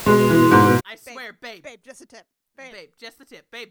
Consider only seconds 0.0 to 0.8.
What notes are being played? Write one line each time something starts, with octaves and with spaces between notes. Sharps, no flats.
B2 G#3
E3
G#2